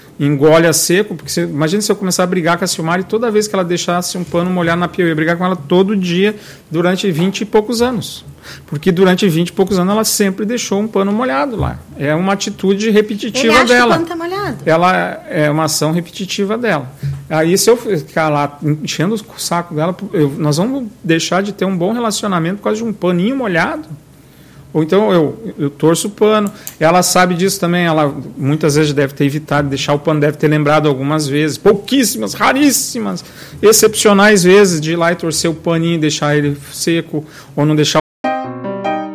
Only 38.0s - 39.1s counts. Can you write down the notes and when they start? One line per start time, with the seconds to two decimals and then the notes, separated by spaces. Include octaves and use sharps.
38.24 C4 D#5 G5
38.44 B2
38.64 G3
38.84 D#4 D#5 G5